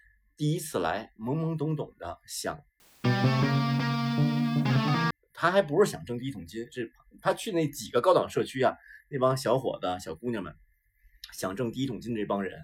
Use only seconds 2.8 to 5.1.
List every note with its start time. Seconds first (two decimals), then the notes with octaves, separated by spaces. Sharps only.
3.05 B2 G3
3.24 C3 A3
3.43 C#3 A#3
3.80 A#3
4.18 D3
4.56 D3
4.66 C3 G#3 A#3
4.75 C#3 A3
4.85 D3 B3
4.94 E3 A#3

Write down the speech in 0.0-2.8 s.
第一次来懵懵懂懂的想，